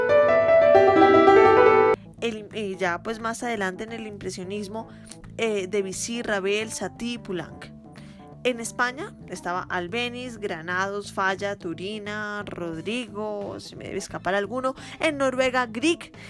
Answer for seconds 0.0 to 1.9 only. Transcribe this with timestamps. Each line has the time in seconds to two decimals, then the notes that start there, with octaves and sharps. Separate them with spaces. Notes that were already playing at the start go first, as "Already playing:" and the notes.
Already playing: A4 B4
0.09 D5
0.28 E5
0.48 E5
0.62 D5
0.75 G4
0.87 G4
0.96 E4
1.01 G4
1.14 E4
1.27 G4
1.36 A4
1.45 G4
1.57 B4
1.66 A4